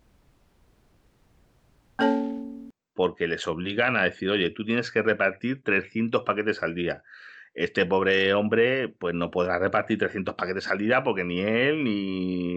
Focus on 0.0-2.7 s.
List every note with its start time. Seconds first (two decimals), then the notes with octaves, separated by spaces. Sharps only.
1.99 A#3 C#4 A4 C#5 A5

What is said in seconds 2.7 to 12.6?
porque les obligan a decir, oye, tú tienes que repartir 300 paquetes al día. Este pobre hombre, pues no podrá repartir 300 paquetes al día porque ni él ni,